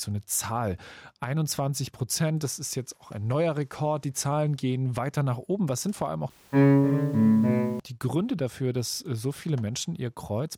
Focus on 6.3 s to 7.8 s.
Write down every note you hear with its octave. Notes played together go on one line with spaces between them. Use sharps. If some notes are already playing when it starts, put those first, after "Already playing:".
C#3
D3
A2
B2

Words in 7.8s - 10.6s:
die Gründe dafür, dass so viele Menschen ihr Kreuz